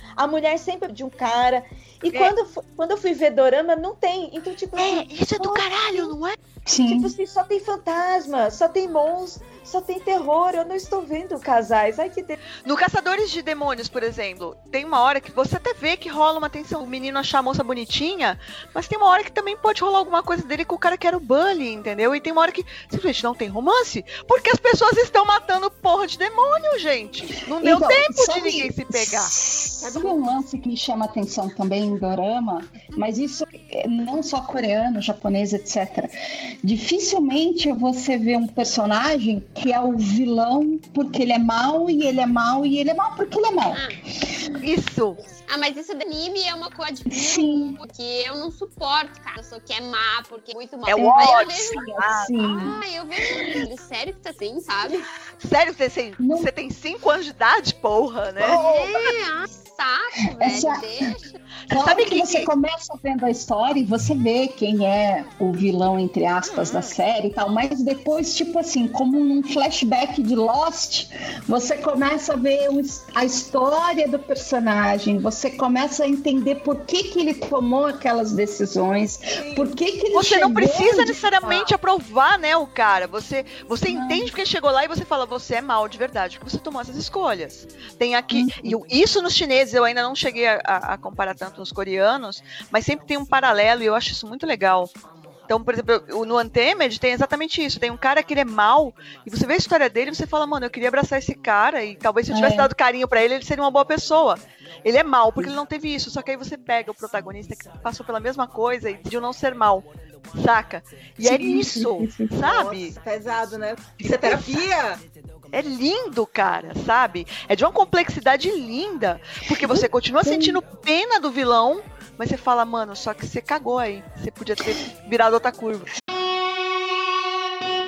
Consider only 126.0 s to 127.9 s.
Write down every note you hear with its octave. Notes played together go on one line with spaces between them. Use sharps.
F#4
F#4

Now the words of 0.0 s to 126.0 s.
A mulher sempre de um cara. E É. quando, quando eu fui ver Dorama, não tem. Então, tipo assim, isso é do caralho, não é? Sim. Tipo assim, só tem fantasma, só tem monstros, só tem terror, eu não estou vendo casais. Ai, que de... No Caçadores de Demônios, por exemplo, tem uma hora que você até vê que rola uma tensão. O menino achar a moça bonitinha, mas tem uma hora que também pode rolar alguma coisa dele com o cara que era o Bully, entendeu? E tem uma hora que simplesmente não tem romance, porque as pessoas estão matando porra de demônio, gente. Não deu Então, tempo de ninguém se pegar. Sabe um lance que chama atenção também em Dorama? Mas isso é não só coreano, japonês, etc. Dificilmente você vê um personagem que é o vilão porque ele é mau e ele é mau e ele é mau porque ele é mau. Isso. Ah, mas isso do anime é uma coisa de Sim. porque eu não suporto, cara. Eu sou que é má, porque é muito mal. É o ódio. vejo. Assim. Ah, eu vejo. Sério que tá assim, sabe? Sério, você tem, Não. você tem cinco anos de idade, porra, né? É, ah, saco, velho. Essa- Deixa. Claro Sabe que que- você começa vendo a história e você vê quem é o vilão, entre aspas, da série e tal, mas depois, tipo assim, como num flashback de Lost, você começa a ver a história do personagem, você começa a entender por que, que ele tomou aquelas decisões, por que, que ele Você não precisa necessariamente aprovar, né, o cara. Você, você Não. entende porque chegou lá e você fala, você é mal de verdade, porque você tomou essas escolhas. Tem aqui, Uhum. e isso nos chineses eu ainda não cheguei a, a- comparar tanto nos coreanos, mas sempre tem um paralelo e eu acho isso muito legal. Então, por exemplo, no Untamed tem exatamente isso. Tem um cara que ele é mal, e você vê a história dele e você fala, mano, eu queria abraçar esse cara, e talvez se eu tivesse É. dado carinho pra ele, ele seria uma boa pessoa. Ele é mal, porque ele não teve isso. Só que aí você pega o protagonista que passou pela mesma coisa e decidiu não ser mal. Saca? E é Sim, isso, sim, sim. sabe? Nossa, pesado, né? Isso é terapia? É lindo, cara, sabe? É de uma complexidade linda. Porque você continua sentindo pena do vilão, mas você fala, mano, só que você cagou aí. Você podia ter virado outra curva.